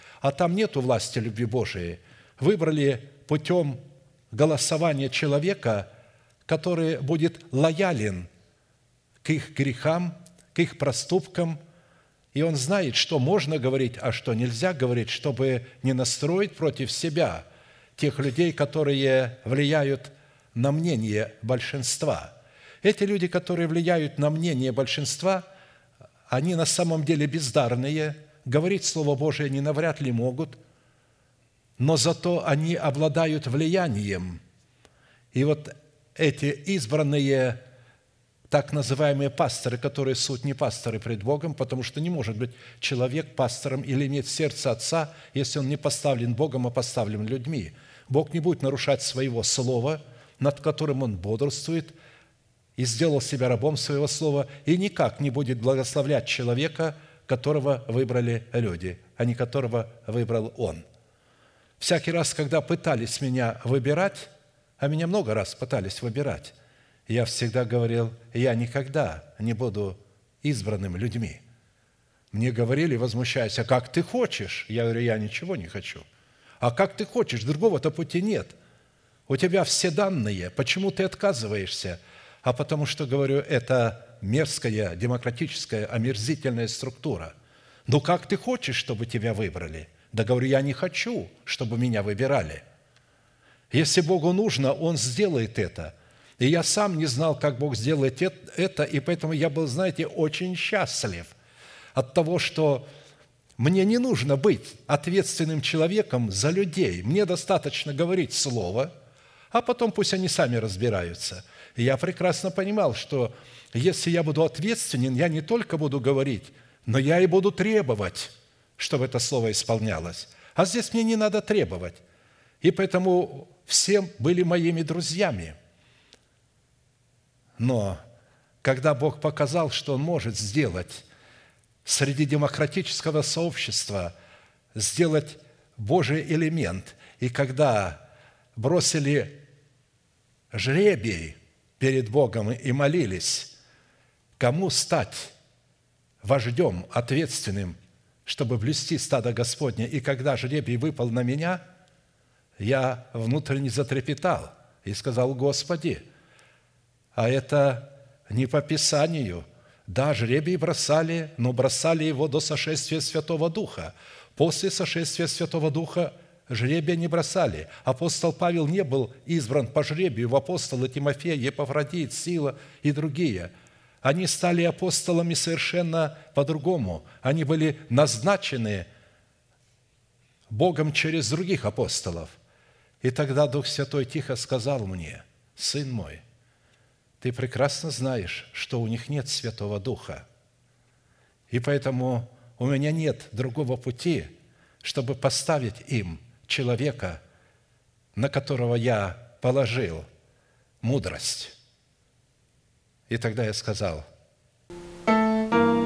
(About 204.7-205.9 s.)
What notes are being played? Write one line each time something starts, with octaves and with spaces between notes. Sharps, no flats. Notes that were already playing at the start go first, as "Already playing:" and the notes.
Already playing: F3
A3 A4
G2 E3 A#3 A#4